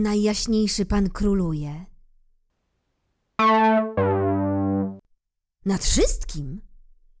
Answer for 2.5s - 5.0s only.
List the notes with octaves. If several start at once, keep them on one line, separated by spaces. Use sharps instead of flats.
A3
G2